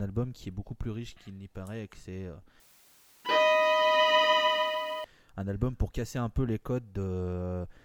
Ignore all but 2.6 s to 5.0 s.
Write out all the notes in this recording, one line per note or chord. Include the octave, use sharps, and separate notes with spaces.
D#5 B5